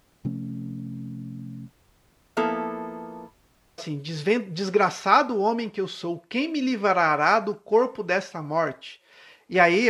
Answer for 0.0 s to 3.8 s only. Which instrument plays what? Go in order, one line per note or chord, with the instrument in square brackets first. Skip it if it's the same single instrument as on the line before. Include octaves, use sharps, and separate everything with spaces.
[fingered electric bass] C3 F3 A3 C#4
[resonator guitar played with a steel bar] F3 A#3 B3 E4 A4